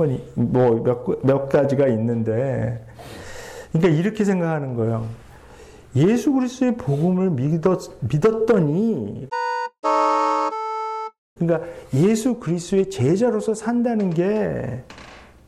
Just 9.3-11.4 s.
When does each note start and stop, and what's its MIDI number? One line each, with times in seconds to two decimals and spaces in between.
9.32 9.66 71
9.32 9.66 82
9.84 10.48 63
9.84 10.48 69
9.84 10.48 73
9.84 10.48 75
10.51 11.07 69